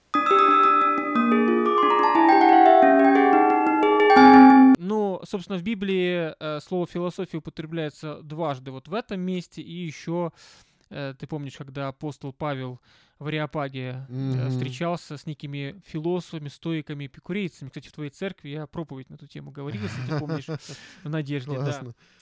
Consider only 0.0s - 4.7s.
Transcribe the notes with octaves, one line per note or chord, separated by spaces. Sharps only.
D4 D#6
G4 E6
D#6
D4 E6
D4 D#6
D4
D4
A#3 D#6
G#4
F4
G#4 D6
C6
D4
A#5
D4 A5
E4 G#5
G5
G4
F#5
G4 F5
G4 E5
C#4
G4
G5
G#4 F#5
D#4
D#4
D#4
G#4
G#4
G5
C4 G#5
C4
C4